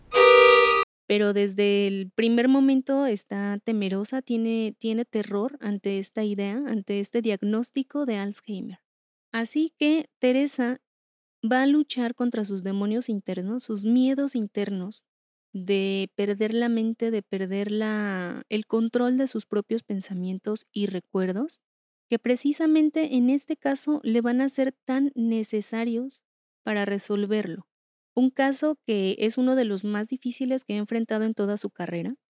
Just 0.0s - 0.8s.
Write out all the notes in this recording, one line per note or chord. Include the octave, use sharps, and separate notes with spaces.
G4 A#4 B4 D#6